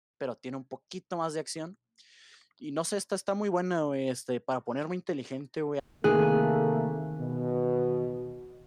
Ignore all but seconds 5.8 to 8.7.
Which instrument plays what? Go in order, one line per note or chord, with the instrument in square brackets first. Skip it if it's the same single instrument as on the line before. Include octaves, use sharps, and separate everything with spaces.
[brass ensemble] C3 A3 A#3 [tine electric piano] D#3 F#6 [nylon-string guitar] G#4
[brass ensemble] B2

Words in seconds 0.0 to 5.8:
pero tiene un poquito más de acción. Y no sé, esta está muy buena, güey. Este, para ponerme inteligente, güey.